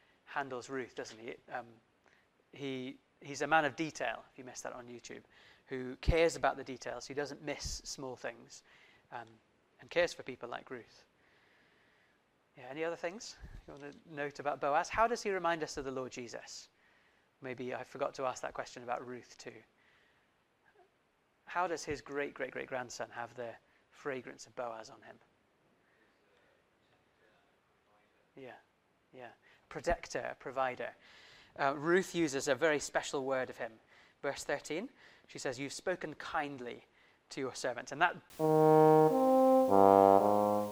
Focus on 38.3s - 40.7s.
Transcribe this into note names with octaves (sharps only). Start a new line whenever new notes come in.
D#3
C4
G2
G#2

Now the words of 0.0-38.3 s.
handles Ruth, doesn't he? Um, he he's a man of detail, if you missed that on YouTube, who cares about the details. He doesn't miss small things um, and cares for people like Ruth. Yeah, any other things you want to note about Boaz? How does he remind us of the Lord Jesus? Maybe I forgot to ask that question about Ruth too. How does his great great great grandson have the fragrance of Boaz on him? Yeah, yeah. Protector, provider. Uh, Ruth uses a very special word of him. Verse 13, she says, You've spoken kindly to your servant. And that,